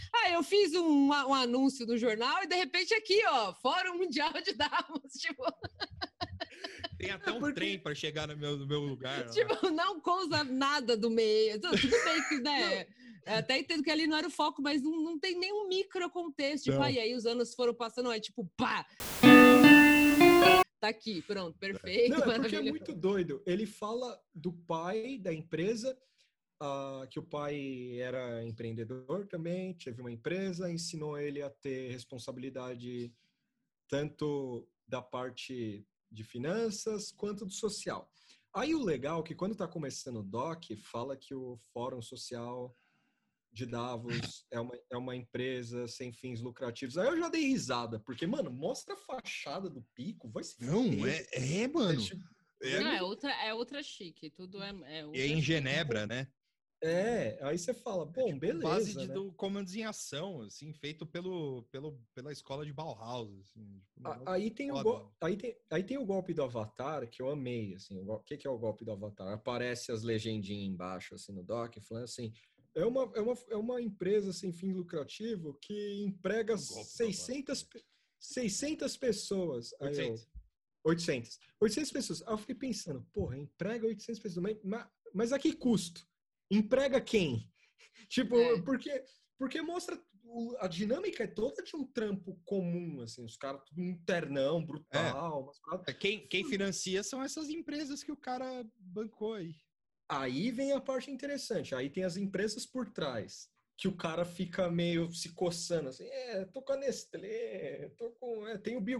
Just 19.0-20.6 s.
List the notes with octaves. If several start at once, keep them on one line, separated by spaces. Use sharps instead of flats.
B3 D4
D4
F4
F#4 C#5